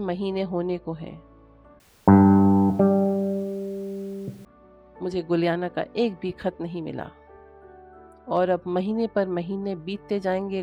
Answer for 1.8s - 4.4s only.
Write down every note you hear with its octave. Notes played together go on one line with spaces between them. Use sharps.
G2
G3